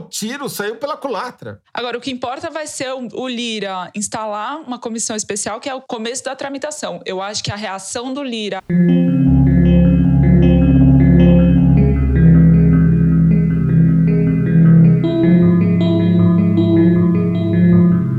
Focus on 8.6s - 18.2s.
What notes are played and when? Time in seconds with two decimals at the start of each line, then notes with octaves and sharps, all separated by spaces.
8.70 F3
8.89 C4
9.08 C#3
9.27 C#2
9.47 F3
9.65 C4
9.85 C#3
10.04 C#2
10.23 F3
10.42 C4
10.61 C#3
10.81 C#2
11.00 F3
11.20 C4
11.39 C#3
11.58 C#2
11.77 G#3
11.96 C3
12.16 E3
12.34 C3
12.54 G#3
12.73 C3
12.92 E3
13.12 C3
13.31 G#3
13.50 C3
13.69 E3
13.88 C3
14.07 G#3
14.27 C3
14.46 E3
14.65 C3
14.84 G#3
15.04 E4
15.23 F3
15.42 G#2
15.61 G#3
15.81 E4
15.99 F3
16.19 G#2
16.38 G#3
16.57 E4
16.76 F3
16.96 G#2
17.15 G#3
17.35 E4
17.53 F3
17.72 G#2
17.92 C3